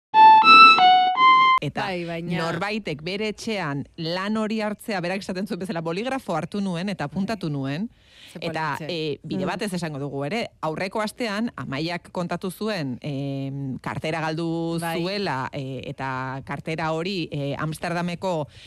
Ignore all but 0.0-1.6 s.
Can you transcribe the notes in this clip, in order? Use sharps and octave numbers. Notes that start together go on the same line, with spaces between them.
A5
E6
F#5
C6